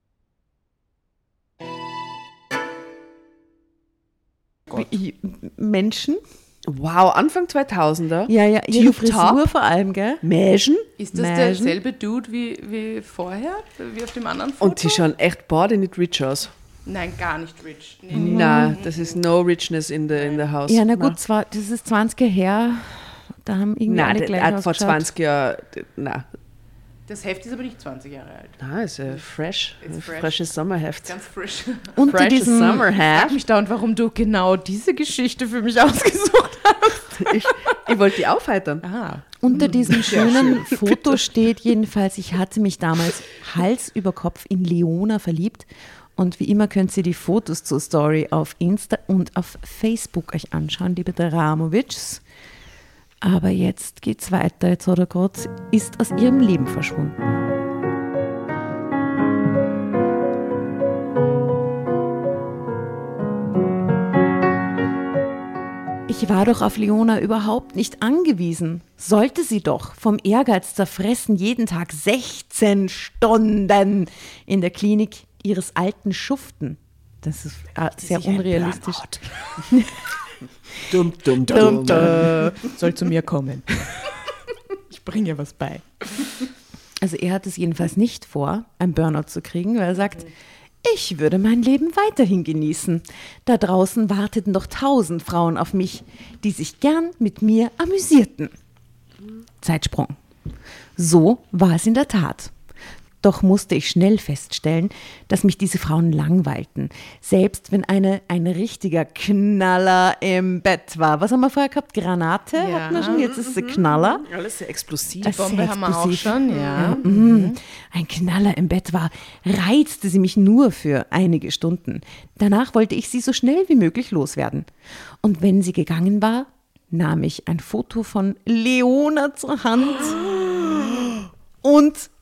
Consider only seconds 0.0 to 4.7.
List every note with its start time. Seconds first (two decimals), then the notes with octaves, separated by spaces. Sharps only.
1.60 B2 E3 A5 B5
2.51 D4 E4 A4 B4 C#5 D5